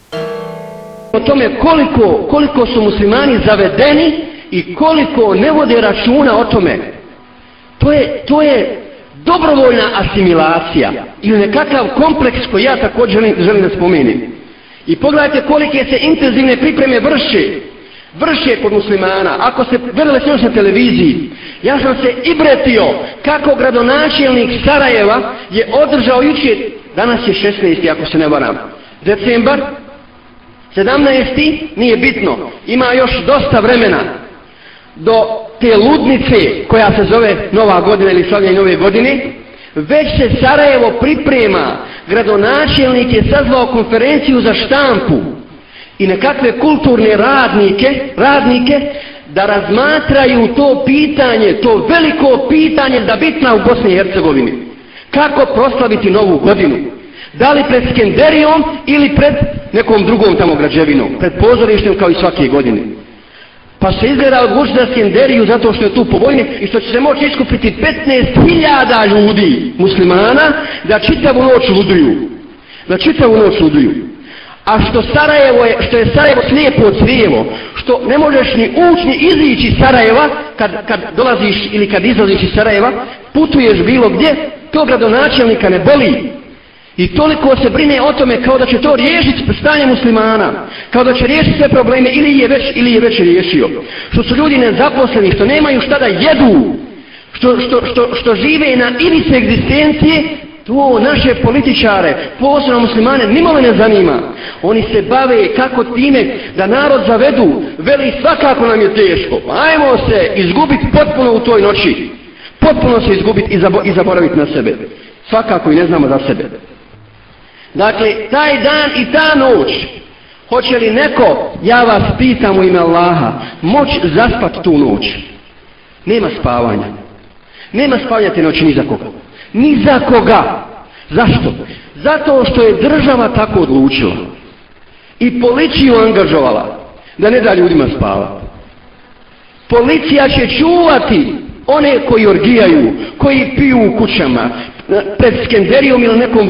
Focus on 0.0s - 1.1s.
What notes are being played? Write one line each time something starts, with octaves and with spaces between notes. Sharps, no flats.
E3 G3 A3 A#4 E5 F7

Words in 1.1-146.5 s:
o tome koliko, koliko su muslimani zavedeni i koliko ne vode računa o tome. To je, to je dobrovoljna asimilacija ili nekakav kompleks koji ja također želim, želim da spomenim. I pogledajte kolike se intenzivne pripreme vrše vrše kod muslimana, ako se gledali sve na televiziji, ja sam se ibretio kako gradonačelnik Sarajeva je održao jučer, danas je 16. ako se ne varam, decembar, 17. nije bitno, ima još dosta vremena do te ludnice koja se zove Nova godina ili slavljanje Nove godine, već se Sarajevo priprema, gradonačelnik je sazvao konferenciju za štampu, i nekakve kulturne radnike, radnike da razmatraju to pitanje, to veliko pitanje da bitna u Bosni i Hercegovini. Kako proslaviti novu godinu? Da li pred Skenderijom ili pred nekom drugom tamo građevinom? Pred pozorištem kao i svake godine. Pa se izgleda odluči za Skenderiju zato što je tu po i što će se moći iskupiti 15.000 ljudi, muslimana, da čitavu noć luduju. Da čitavu noć luduju. A što Sarajevo je, što je Sarajevo slijepo crijevo, što ne možeš ni ući ni izići iz Sarajeva, kad, kad dolaziš ili kad izlaziš iz Sarajeva, putuješ bilo gdje, to gradonačelnika ne boli. I toliko se brine o tome kao da će to riješiti stanje muslimana, kao da će riješiti sve probleme ili je već, ili je već riješio. Što su ljudi nezaposleni, što nemaju šta da jedu, što, što, što, što žive na ivice egzistencije, To naše političare, posebno muslimane, nimalo ne zanima. Oni se bave kako time da narod zavedu, veli svakako nam je teško. Pa ajmo se izgubiti potpuno u toj noći. Potpuno se izgubiti i, zabo i zaboraviti na sebe. Svakako i ne znamo za sebe. Dakle, taj dan i ta noć, hoće li neko, ja vas pitam u ime Allaha, moć zaspat tu noć? Nema spavanja. Nema spavanja te noći ni za koga. Ni za koga. Zašto? Zato što je država tako odlučila. I policiju angažovala da ne da ljudima spavati. Policija će čuvati one koji orgijaju, koji piju u kućama, pred Skenderijom ili nekom